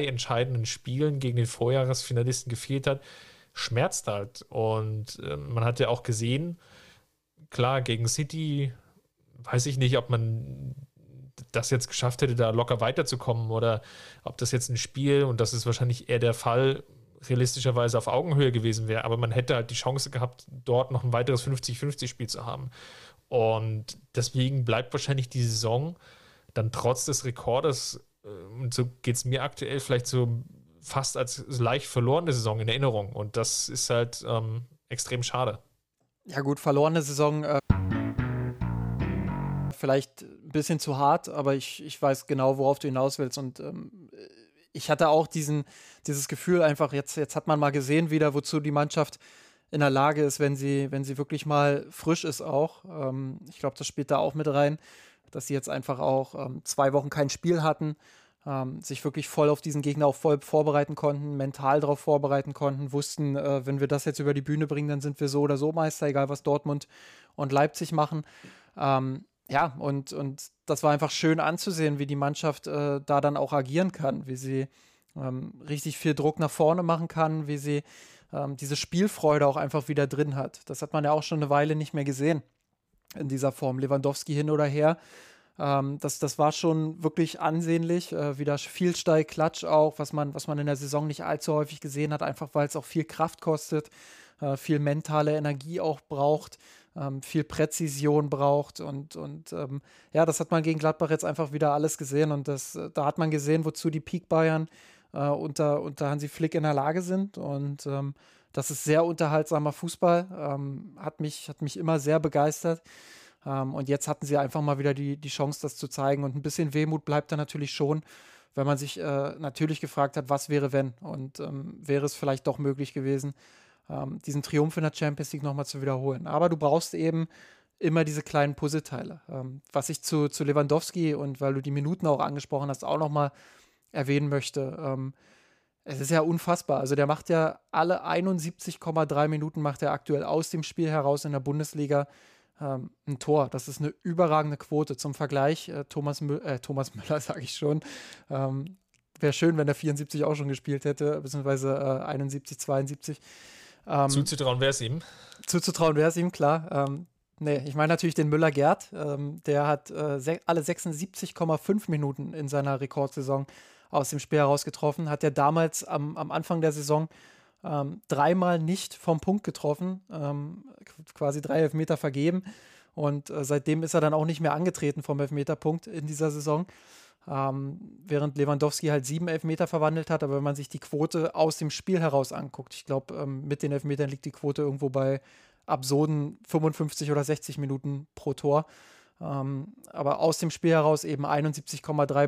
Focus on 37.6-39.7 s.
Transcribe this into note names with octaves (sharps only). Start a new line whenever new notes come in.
F#2
A2 C#4
D2 B2
A#1
C2 G2 E3 F#3
F#1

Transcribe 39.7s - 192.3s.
vielleicht ein bisschen zu hart, aber ich, ich weiß genau, worauf du hinaus willst. Und ähm, ich hatte auch diesen, dieses Gefühl einfach, jetzt, jetzt hat man mal gesehen wieder, wozu die Mannschaft in der Lage ist, wenn sie, wenn sie wirklich mal frisch ist auch. Ähm, ich glaube, das spielt da auch mit rein, dass sie jetzt einfach auch ähm, zwei Wochen kein Spiel hatten, ähm, sich wirklich voll auf diesen Gegner auch voll vorbereiten konnten, mental darauf vorbereiten konnten, wussten, äh, wenn wir das jetzt über die Bühne bringen, dann sind wir so oder so Meister, egal was Dortmund und Leipzig machen. Ähm, ja, und, und das war einfach schön anzusehen, wie die Mannschaft äh, da dann auch agieren kann, wie sie ähm, richtig viel Druck nach vorne machen kann, wie sie ähm, diese Spielfreude auch einfach wieder drin hat. Das hat man ja auch schon eine Weile nicht mehr gesehen. in dieser Form. Lewandowski hin oder her. Ähm, das, das war schon wirklich ansehnlich. Äh, wieder viel Steilklatsch auch, was man, was man in der Saison nicht allzu häufig gesehen hat, einfach weil es auch viel Kraft kostet, äh, viel mentale Energie auch braucht, ähm, viel Präzision braucht. Und, und ähm, ja, das hat man gegen Gladbach jetzt einfach wieder alles gesehen. Und das, da hat man gesehen, wozu die Peak Bayern äh, unter, unter Hansi Flick in der Lage sind. Und ähm, das ist sehr unterhaltsamer Fußball. Ähm, hat, mich, hat mich immer sehr begeistert. Ähm, und jetzt hatten sie einfach mal wieder die, die Chance, das zu zeigen. Und ein bisschen Wehmut bleibt da natürlich schon, wenn man sich äh, natürlich gefragt hat, was wäre, wenn? Und ähm, wäre es vielleicht doch möglich gewesen, ähm, diesen Triumph in der Champions League nochmal zu wiederholen. Aber du brauchst eben immer diese kleinen Puzzleteile. Ähm, was ich zu, zu Lewandowski und weil du die Minuten auch angesprochen hast, auch nochmal erwähnen möchte. Ähm, es ist ja unfassbar. Also der macht ja alle 71,3 Minuten macht er aktuell aus dem Spiel heraus in der Bundesliga ähm, ein Tor. Das ist eine überragende Quote. Zum Vergleich, äh, Thomas, Mü äh, Thomas Müller, sage ich schon. Ähm, Wäre schön, wenn der 74 auch schon gespielt hätte, beziehungsweise äh, 71, 72. Ähm, zuzutrauen wäre es ihm. Zuzutrauen wäre es ihm, klar. Ähm, nee, ich meine natürlich den Müller-Gerd. Ähm, der hat äh, se alle 76,5 Minuten in seiner Rekordsaison aus dem Spiel herausgetroffen. Hat er damals am, am Anfang der Saison ähm, dreimal nicht vom Punkt getroffen, ähm, quasi drei Elfmeter vergeben. Und äh, seitdem ist er dann auch nicht mehr angetreten vom Elfmeterpunkt in dieser Saison. Ähm, während Lewandowski halt sieben Elfmeter verwandelt hat, aber wenn man sich die Quote aus dem Spiel heraus anguckt, ich glaube, ähm, mit den Elfmetern liegt die Quote irgendwo bei absurden 55 oder 60 Minuten pro Tor. Ähm, aber aus dem Spiel heraus eben 71,3